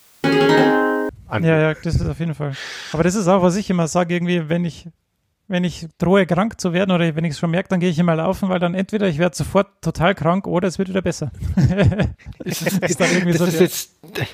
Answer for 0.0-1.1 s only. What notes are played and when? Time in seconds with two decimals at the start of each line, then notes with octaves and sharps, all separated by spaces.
0.24 C#4
0.32 G#4
0.41 C#4
0.49 D#4
0.57 C4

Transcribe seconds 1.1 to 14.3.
angehen. ja, ja, das ist auf jeden Fall. Aber das ist auch, was ich immer sage, irgendwie, wenn ich, wenn ich drohe, krank zu werden oder wenn ich es schon merke, dann gehe ich immer laufen, weil dann entweder ich werde sofort total krank oder es wird wieder besser. Das ist, ist dann irgendwie das so ist jetzt,